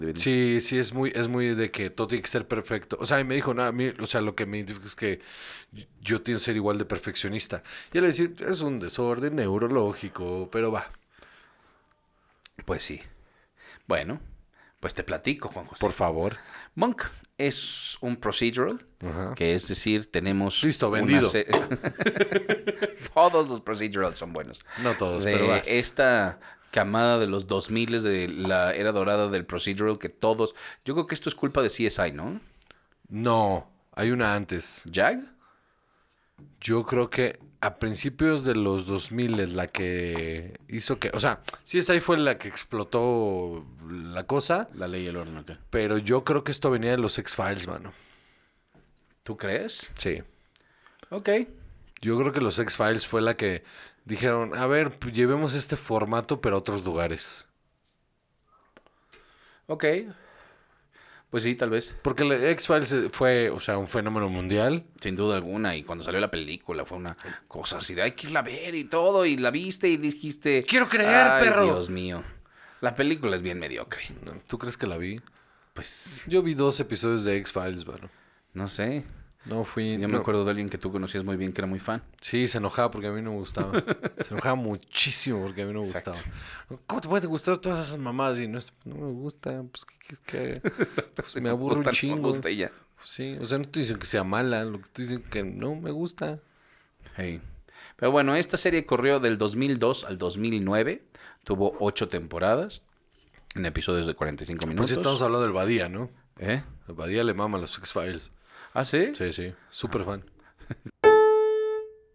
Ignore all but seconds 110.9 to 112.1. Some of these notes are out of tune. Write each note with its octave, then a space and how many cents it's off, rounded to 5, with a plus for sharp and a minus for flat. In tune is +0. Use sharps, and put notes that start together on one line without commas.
A4 -25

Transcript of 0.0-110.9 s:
de- Sí, sí, es muy, es muy de que todo tiene que ser perfecto. O sea, y me dijo, no, a mí, o sea, lo que me identifica es que yo tengo que ser igual de perfeccionista. Y él decir, es un desorden neurológico, pero va, Pues sí. Bueno, pues te platico, Juan José. por favor. Monk es un procedural, Ajá. que es decir, tenemos... Listo, vendido. se- Todos los procedurals son buenos. No todos, de pero vas. esta camada de los 2000 de la era dorada del procedural que todos... Yo creo que esto es culpa de CSI, ¿no? No, hay una antes. ¿Jag? Yo creo que a principios de los 2000 es la que hizo que, o sea, sí, esa ahí fue la que explotó la cosa, La ley y el orden, ¿ok? pero yo creo que esto venía de los X-Files, mano. ¿Tú crees? Sí. Ok. Yo creo que los X-Files fue la que dijeron, a ver, pues, llevemos este formato pero a otros lugares. Ok. Pues sí, tal vez. Porque la X-Files fue, o sea, un fenómeno mundial. Sin duda alguna. Y cuando salió la película fue una cosa así de hay que irla a ver y todo. Y la viste y dijiste... Quiero creer, "Ay, perro". Dios mío. La película es bien mediocre. ¿Tú crees que la vi? Pues, Yo vi dos episodios de X-Files, bueno. no sé. No fui... Yo me no. acuerdo de alguien que tú conocías muy bien que era muy fan. Sí, se enojaba porque a mí no me gustaba. se enojaba muchísimo porque a mí no me Exacto. gustaba. ¿Cómo te puede gustar todas esas mamadas? Y no, es- no me gusta, pues ¿qué que Pues, me gusta, un no chingo. me gusta y ya. Sí, o sea, no estoy diciendo que sea mala, lo que estoy diciendo que no me gusta. Hey. Pero bueno, esta serie corrió del 2002 al 2009. Tuvo ocho temporadas en episodios de 45 Pues minutos. sí estamos hablando del Badía, ¿no? ¿Eh? El Badía le mama a los X-Files. ¿Ah, sí? Sí, sí, súper fan.